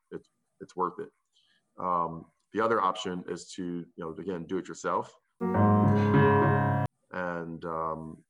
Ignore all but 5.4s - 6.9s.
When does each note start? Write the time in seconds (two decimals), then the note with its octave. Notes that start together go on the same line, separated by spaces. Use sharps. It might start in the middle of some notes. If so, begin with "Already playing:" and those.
Already playing: F#3 A#3
5.54 G#2
5.83 C#3
6.14 C#3
6.42 C#3